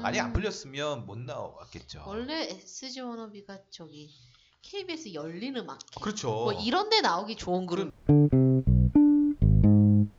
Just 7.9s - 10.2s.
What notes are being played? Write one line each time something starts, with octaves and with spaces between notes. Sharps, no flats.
D3
C3
B1
D4
G#1
G#2